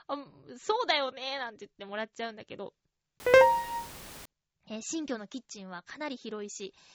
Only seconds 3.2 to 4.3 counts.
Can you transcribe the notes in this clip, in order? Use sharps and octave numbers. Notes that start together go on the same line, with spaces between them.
B4
C5
A#5